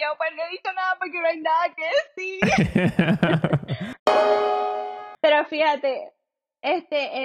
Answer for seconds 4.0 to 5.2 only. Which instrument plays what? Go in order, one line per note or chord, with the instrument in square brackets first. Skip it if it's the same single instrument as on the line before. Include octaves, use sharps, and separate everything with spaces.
[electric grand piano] G#4 F#5 [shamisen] D#5